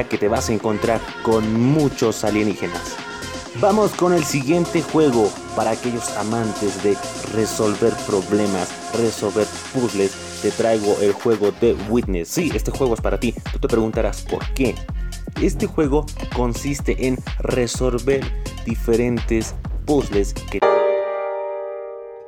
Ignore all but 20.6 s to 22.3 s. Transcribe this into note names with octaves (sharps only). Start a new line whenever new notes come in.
G4 G#4 A#4 D5 D#5